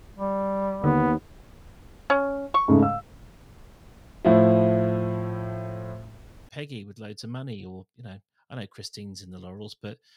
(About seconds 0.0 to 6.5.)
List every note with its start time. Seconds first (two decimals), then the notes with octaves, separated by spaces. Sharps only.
0.18 G3
0.84 D#2 D3 B3
2.10 C#4
2.54 C#6
2.68 G#2 C#3 A3
2.82 F5 E6
4.25 A2 F3 E4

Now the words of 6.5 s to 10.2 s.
Peggy with loads of money, or you know, I know Christine's in the laurels, but